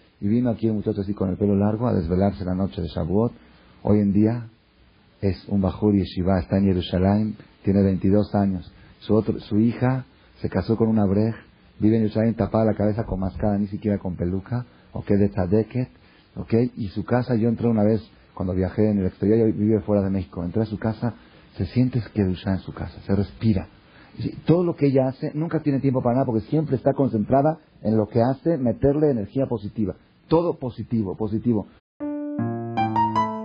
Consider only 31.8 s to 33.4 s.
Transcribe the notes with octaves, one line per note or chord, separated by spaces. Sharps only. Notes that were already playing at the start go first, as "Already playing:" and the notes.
D4
A#2
A2 G5
A#5
A3 B5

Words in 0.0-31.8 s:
Y vino aquí un muchacho así con el pelo largo a desvelarse la noche de Shavuot. Hoy en día es un Bajur Yeshiva, está en Jerusalén, tiene 22 años. Su, otro, su hija se casó con una brej, vive en Jerusalén tapada la cabeza con mascada, ni siquiera con peluca, ok, de Tzadeket, ok, y su casa, yo entré una vez cuando viajé en el exterior, yo vive fuera de México, entré a su casa, se siente que en su casa, se respira. Todo lo que ella hace, nunca tiene tiempo para nada porque siempre está concentrada en lo que hace, meterle energía positiva. Todo positivo, positivo.